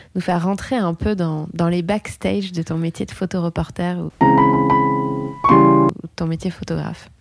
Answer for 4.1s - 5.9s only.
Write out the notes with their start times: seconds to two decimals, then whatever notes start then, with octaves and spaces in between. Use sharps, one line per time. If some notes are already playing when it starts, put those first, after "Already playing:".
4.21 C#3 E3 G#3 C4 A#5
4.38 B5
4.53 B5
4.70 B5
5.44 C#6
5.49 C#3 E3 G3 C6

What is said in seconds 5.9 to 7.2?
de ton métier photographe?